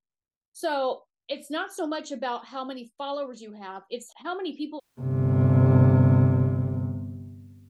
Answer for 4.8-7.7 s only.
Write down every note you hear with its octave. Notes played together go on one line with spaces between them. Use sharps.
G1 C3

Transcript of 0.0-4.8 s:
So it's not so much about how many followers you have, it's how many people